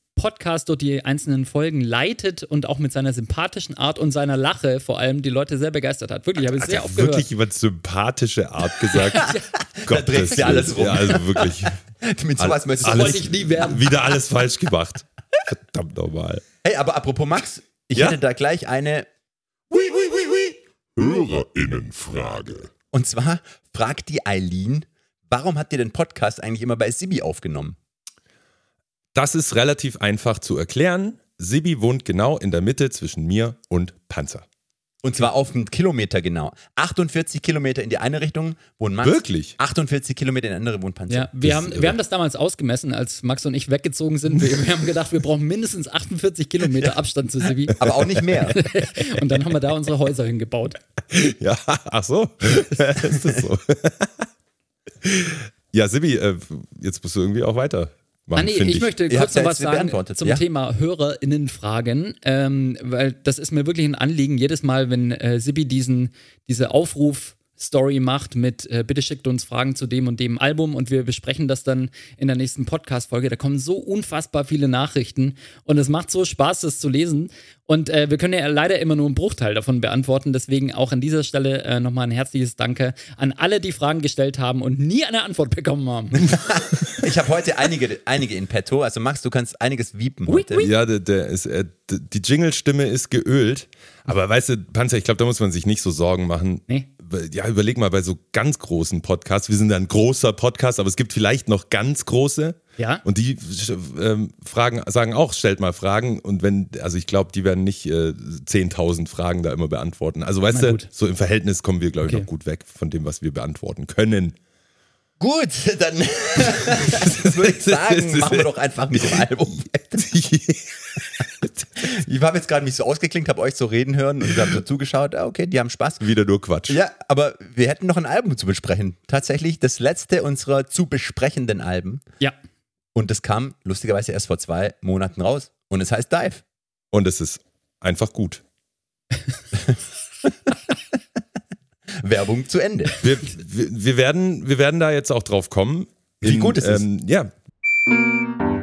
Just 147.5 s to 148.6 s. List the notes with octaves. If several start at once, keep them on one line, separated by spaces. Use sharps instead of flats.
D7
B2 A#3
E2 G2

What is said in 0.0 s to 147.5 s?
Podcast durch die einzelnen Folgen leitet und auch mit seiner sympathischen Art und seiner Lache vor allem die Leute sehr begeistert hat. Wirklich, habe ich Hat sehr oft wirklich gehört. über sympathische Art gesagt. Gott, Da dreht sich alles rum. Ja, also wirklich. Mit sowas möchtest du alles, wollte ich nie werden. Wieder alles falsch gemacht. Verdammt nochmal. Hey, aber apropos Max, ich Ja? hätte da gleich eine. Hörerinnenfrage. Und zwar fragt die Eileen, warum habt ihr den Podcast eigentlich immer bei Sibi aufgenommen? Das ist relativ einfach zu erklären. Sibi wohnt genau in der Mitte zwischen mir und Panzer. Und zwar auf einen Kilometer genau. 48 Kilometer in die eine Richtung wohnt Max. Wirklich? 48 Kilometer in die andere wohnt Panzer. Ja, wir Das haben, wir haben das damals ausgemessen, als Max und ich weggezogen sind. Wir, wir haben gedacht, wir brauchen mindestens 48 Kilometer Abstand zu Sibi. Aber auch nicht mehr. Und dann haben wir da unsere Häuser hingebaut. Ja, ach so. ist das so? ja, Sibi, äh, jetzt musst du irgendwie auch weiter. Ah, nee, find ich, möchte kurz noch was sagen zum ja? Thema HörerInnen-Fragen, ähm, weil das ist mir wirklich ein Anliegen. Jedes Mal, wenn äh, Sibi diesen, diese Aufruf-Story macht mit äh, bitte schickt uns Fragen zu dem und dem Album und wir besprechen das dann in der nächsten Podcast-Folge. Da kommen so unfassbar viele Nachrichten und es macht so Spaß, das zu lesen. Und äh, wir können ja leider immer nur einen Bruchteil davon beantworten. Deswegen auch an dieser Stelle äh, nochmal ein herzliches Danke an alle, die Fragen gestellt haben und nie eine Antwort bekommen haben. Ich habe heute einige, einige in petto. Also Max, du kannst einiges wiepen heute. Ja, der, der ist, äh, die Jingle-Stimme ist geölt. Aber weißt du, Panzer, ich glaube, da muss man sich nicht so Sorgen machen. Nee. Ja, überleg mal bei so ganz großen Podcasts. Wir sind ja ein großer Podcast, aber es gibt vielleicht noch ganz große. Ja. Und die ähm, fragen, sagen auch, stellt mal Fragen. Und wenn, also ich glaube, die werden nicht äh, 10.000 Fragen da immer beantworten. Also weißt Na du, gut. so im Verhältnis kommen wir, glaube ich, Okay. noch gut weg von dem, was wir beantworten können. Gut, dann würde ich sagen, machen wir doch einfach mit dem Album. Ich habe jetzt gerade mich so ausgeklinkt, habe euch so reden hören und habe so zugeschaut. Ah, okay, die haben Spaß. Wieder nur Quatsch. Ja, aber wir hätten noch ein Album zu besprechen. Tatsächlich das letzte unserer zu besprechenden Alben. Ja. Und das kam lustigerweise erst vor zwei Monaten raus. Und es heißt Dive. Und es ist einfach gut. Werbung zu Ende. Wir, wir, wir, werden, wir werden da jetzt auch drauf kommen. Wie gut es ist. ähm, Ja,